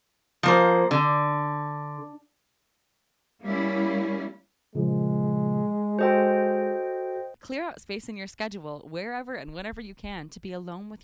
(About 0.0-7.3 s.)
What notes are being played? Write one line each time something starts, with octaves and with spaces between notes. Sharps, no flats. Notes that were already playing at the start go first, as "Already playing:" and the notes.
F3 A#3 C5
D3
G3 A#3 C#4 E4
A#2 C#3 F3 G#3
F#4 A4 C5 D#5 G5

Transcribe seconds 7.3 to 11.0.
Clear out space in your schedule wherever and whenever you can to be alone with